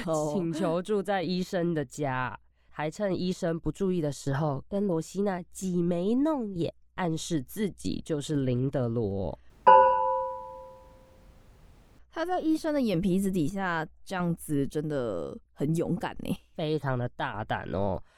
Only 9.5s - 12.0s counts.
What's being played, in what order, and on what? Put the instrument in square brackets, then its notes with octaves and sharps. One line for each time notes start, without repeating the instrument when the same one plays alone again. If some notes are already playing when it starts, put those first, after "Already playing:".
[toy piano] C5 A5 B5